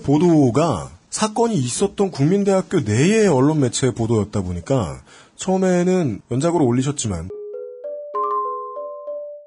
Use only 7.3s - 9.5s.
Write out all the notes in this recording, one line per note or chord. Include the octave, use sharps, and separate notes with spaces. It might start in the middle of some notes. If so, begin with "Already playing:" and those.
Already playing: G#4
B4
D5
G#4 C6
D6
C6
B4
D5
D5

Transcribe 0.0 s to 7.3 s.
보도가 사건이 있었던 국민대학교 내의 언론 매체의 보도였다 보니까 처음에는 연작으로 올리셨지만